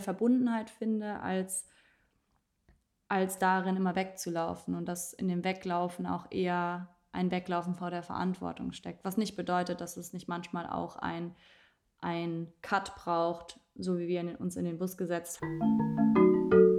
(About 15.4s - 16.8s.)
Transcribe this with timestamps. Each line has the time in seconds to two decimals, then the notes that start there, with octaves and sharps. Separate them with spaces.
15.42 D#3 E4
15.61 A3 C#4
15.79 D#3
15.97 A3 C#4
16.15 F#3 D#4 F#4
16.34 C4
16.51 F#3 F#4 A4